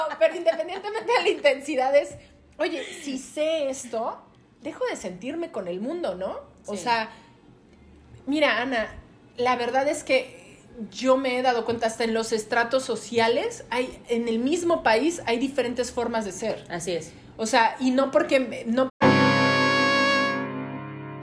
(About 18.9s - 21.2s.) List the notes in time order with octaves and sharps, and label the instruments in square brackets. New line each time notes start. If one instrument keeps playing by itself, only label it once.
[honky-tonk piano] G#2 C#3 F#3 [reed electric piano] C4 B4 A5 [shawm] C#5